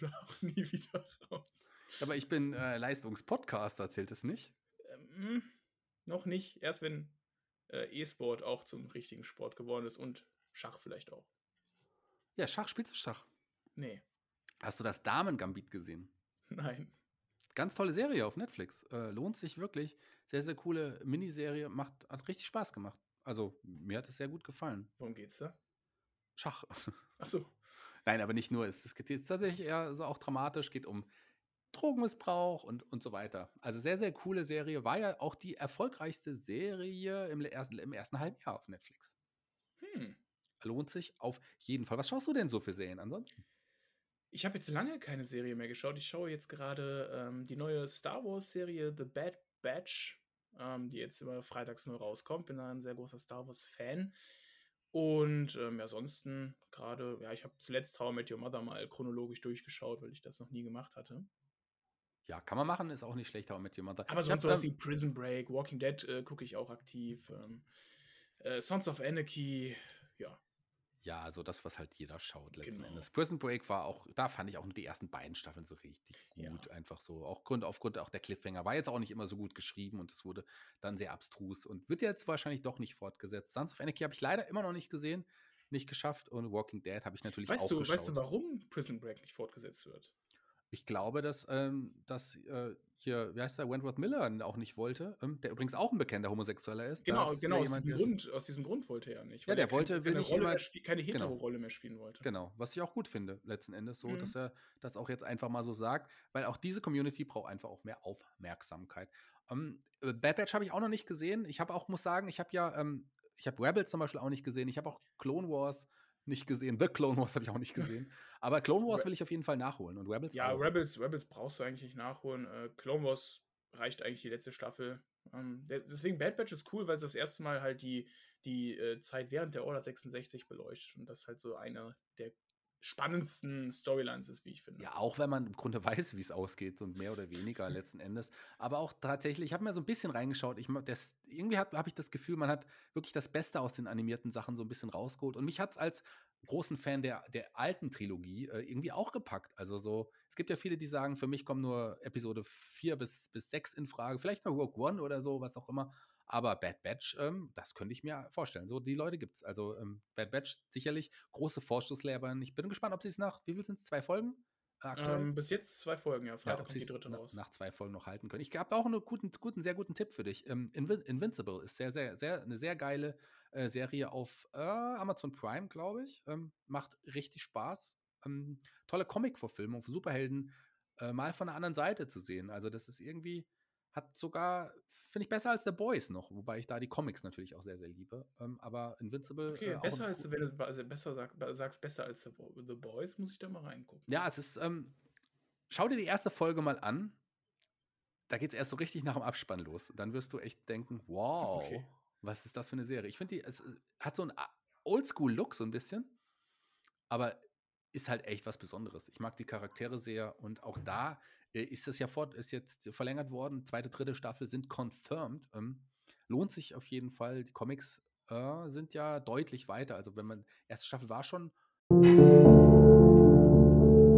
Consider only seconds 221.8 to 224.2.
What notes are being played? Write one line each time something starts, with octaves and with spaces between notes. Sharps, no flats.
F3
D3
D2
A3
F3
D3
D2
A3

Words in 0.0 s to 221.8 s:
du da auch nie wieder raus. Aber ich bin äh, Leistungspodcaster, zählt es nicht? Ähm, noch nicht. Erst wenn äh, E-Sport auch zum richtigen Sport geworden ist und Schach vielleicht auch. Ja, Schach, spielst du Schach? Nee, Hast du das Damen-Gambit gesehen? nein. Ganz tolle Serie auf Netflix. Äh, lohnt sich wirklich. Sehr, sehr coole Miniserie. Macht, hat richtig Spaß gemacht. Also, mir hat es sehr gut gefallen. Worum geht's da? Schach. Achso, Nein, aber nicht nur. Es, es geht jetzt tatsächlich eher so auch dramatisch, geht um Drogenmissbrauch und, und so weiter. Also sehr, sehr coole Serie. War ja auch die erfolgreichste Serie im ersten, im ersten halben Jahr auf Netflix. hm. Lohnt sich auf jeden Fall. Was schaust du denn so für Serien ansonsten? Ich habe jetzt lange keine Serie mehr geschaut. Ich schaue jetzt gerade ähm, die neue Star Wars-Serie The Bad Batch, ähm, die jetzt immer freitags neu rauskommt. Bin da ein sehr großer Star Wars-Fan. Und ähm, ja, ansonsten gerade, ja, ich habe zuletzt How I Met Your Mother mal chronologisch durchgeschaut, weil ich das noch nie gemacht hatte. Ja, kann man machen, ist auch nicht schlecht, aber mit jemandem. Aber Ich sonst hab, sowas ähm, wie Prison Break, Walking Dead äh, gucke ich auch aktiv. Ähm, äh, Sons of Anarchy, ja. Ja, so das, was halt jeder schaut letzten Genau. Endes. Prison Break war auch, da fand ich auch nur die ersten beiden Staffeln so richtig Ja. gut. Einfach so. Auch Grund, aufgrund auch der Cliffhanger. War jetzt auch nicht immer so gut geschrieben und es wurde dann sehr abstrus und wird jetzt wahrscheinlich doch nicht fortgesetzt. Sons of Anarchy habe ich leider immer noch nicht gesehen, nicht geschafft und Walking Dead habe ich natürlich Weißt auch du, geschaut. weißt du, warum Prison Break nicht fortgesetzt wird? Ich glaube, dass, ähm, dass äh, hier, wie heißt der, Wentworth Miller auch nicht wollte, ähm, der übrigens auch ein bekannter Homosexueller ist. Genau, genau aus, jemand, diesem Grund, aus diesem Grund wollte er nicht. Ja, der er wollte- keine, keine, nicht Rolle spie- keine genau. Hetero-Rolle mehr spielen wollte. Genau, was ich auch gut finde, letzten Endes so, Mhm. dass er das auch jetzt einfach mal so sagt, weil auch diese Community braucht einfach auch mehr Aufmerksamkeit. Ähm, äh, Bad Batch habe ich auch noch nicht gesehen. Ich habe auch, muss sagen, ich habe ja, ähm, ich habe Rebels zum Beispiel auch nicht gesehen. Ich habe auch Clone Wars nicht gesehen. The Clone Wars habe ich auch nicht gesehen. Aber Clone Wars Re- will ich auf jeden Fall nachholen und Rebels Ja, auch. Rebels, Rebels brauchst du eigentlich nicht nachholen. Äh, Clone Wars reicht eigentlich die letzte Staffel. Ähm, deswegen Bad Batch ist cool, weil es das erste Mal halt die, die äh, Zeit während der Order 66 beleuchtet und das halt so eine der spannendsten Storylines ist, wie ich finde. Ja, auch wenn man im Grunde weiß, wie es ausgeht und mehr oder weniger letzten Endes. Aber auch tatsächlich, ich habe mir so ein bisschen reingeschaut. Ich, das, irgendwie habe ich das Gefühl, man hat wirklich das Beste aus den animierten Sachen so ein bisschen rausgeholt. Und mich hat es als großen Fan der, der alten Trilogie äh, irgendwie auch gepackt. Also so, es gibt ja viele, die sagen, für mich kommen nur Episode 4 bis, bis 6 in Frage, vielleicht noch Rogue One oder so, was auch immer. Aber Bad Batch, ähm, das könnte ich mir vorstellen. So, die Leute gibt es. Also ähm, Bad Batch sicherlich große Vorstoßlehrbein. Ich bin gespannt, ob sie es nach, wie viel sind es, zwei Folgen? Ähm, bis jetzt zwei Folgen, ja. Freitag ja, kommt die dritte nach, raus. Nach zwei Folgen noch halten können. Ich habe auch einen guten, guten, sehr guten Tipp für dich. Ähm, Invin Invincible ist sehr, sehr, sehr, eine sehr geile äh, Serie auf äh, Amazon Prime, glaube ich. Ähm, macht richtig Spaß. Ähm, tolle Comic-Verfilmung für Superhelden äh, mal von der anderen Seite zu sehen. Also, das ist irgendwie, hat sogar, finde ich, besser als The Boys noch, wobei ich da die Comics natürlich auch sehr, sehr liebe. Ähm, aber Invincible. Okay, äh, besser als, wenn du also besser sag, sagst, besser als The, The, Boys, muss ich da mal reingucken. Ja, es ist, ähm, schau dir die erste Folge mal an. Da geht es erst so richtig nach dem Abspann los. Dann wirst du echt denken, wow, okay. was ist das für eine Serie? Ich finde, die, es hat so einen Oldschool-Look so ein bisschen, aber ist halt echt was Besonderes. Ich mag die Charaktere sehr und auch da äh, ist es ja fort, ist jetzt verlängert worden. Zweite, dritte Staffel sind confirmed. Ähm, lohnt sich auf jeden Fall. Die Comics äh, sind ja deutlich weiter. Also wenn man erste Staffel war schon